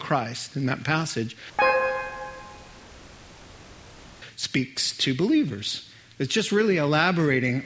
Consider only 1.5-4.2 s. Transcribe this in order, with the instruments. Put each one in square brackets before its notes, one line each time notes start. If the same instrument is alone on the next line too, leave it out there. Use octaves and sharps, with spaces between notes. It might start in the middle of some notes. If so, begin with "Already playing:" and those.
[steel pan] C5 G#5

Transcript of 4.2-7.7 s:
speaks to believers. It's just really elaborating